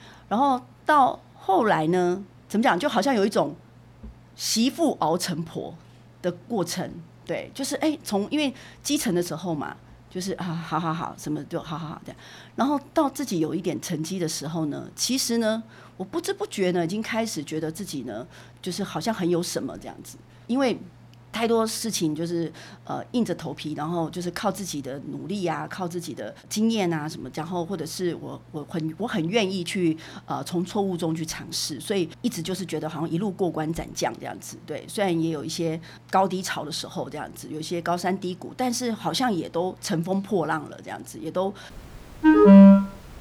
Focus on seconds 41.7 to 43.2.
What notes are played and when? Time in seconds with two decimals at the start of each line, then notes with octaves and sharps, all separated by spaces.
42.24 D#4
42.35 G#4
42.45 G3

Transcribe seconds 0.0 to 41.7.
然后到后来呢，怎么讲，就好像有一种媳妇熬成婆的过程。对，就是哎，从因为基层的时候嘛，就是啊，好好好，什么就好好好的。然后到自己有一点成绩的时候呢，其实呢，我不知不觉呢，已经开始觉得自己呢，就是好像很有什么这样子，因为。太多事情就是呃硬着头皮，然后就是靠自己的努力啊，靠自己的经验啊什么，然后或者是我我很我很愿意去呃从错误中去尝试，所以一直就是觉得好像一路过关斩将这样子。对，虽然也有一些高低潮的时候这样子，有一些高山低谷，但是好像也都乘风破浪了这样子，也都